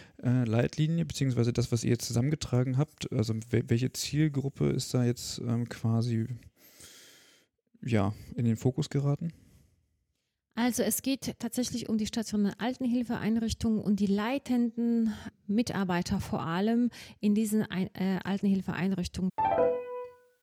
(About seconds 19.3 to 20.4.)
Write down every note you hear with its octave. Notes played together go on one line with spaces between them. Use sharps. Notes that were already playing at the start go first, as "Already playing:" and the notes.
A5
G5
E5
B4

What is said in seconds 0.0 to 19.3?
äh, Leitlinie, beziehungsweise das, was ihr jetzt zusammengetragen habt? Also welche Zielgruppe ist da jetzt ähm, quasi ja, in den Fokus geraten? Also es geht tatsächlich um die stationären Altenhilfeeinrichtungen und die leitenden Mitarbeiter vor allem in diesen äh, Altenhilfeeinrichtungen.